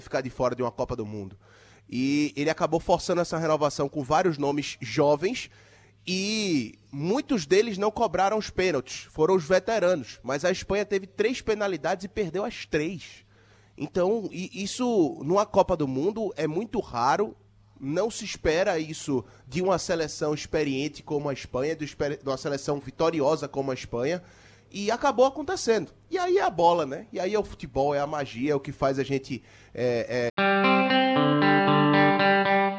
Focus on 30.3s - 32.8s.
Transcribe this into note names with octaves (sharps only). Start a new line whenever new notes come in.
G3
C4
C4
D3
G3
D3
G3
G3
G3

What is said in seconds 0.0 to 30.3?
ficar de fora de uma Copa do Mundo. E ele acabou forçando essa renovação com vários nomes jovens e muitos deles não cobraram os pênaltis, foram os veteranos. Mas a Espanha teve três penalidades e perdeu as três. Então, isso numa Copa do Mundo é muito raro. Não se espera isso de uma seleção experiente como a Espanha, de uma seleção vitoriosa como a Espanha. E acabou acontecendo. E aí é a bola, né? E aí é o futebol, é a magia, é o que faz a gente é,